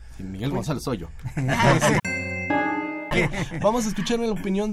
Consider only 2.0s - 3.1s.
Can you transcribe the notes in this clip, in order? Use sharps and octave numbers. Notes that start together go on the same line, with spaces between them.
F#2 C4 G6 C7 E7
D4 D#4 G#4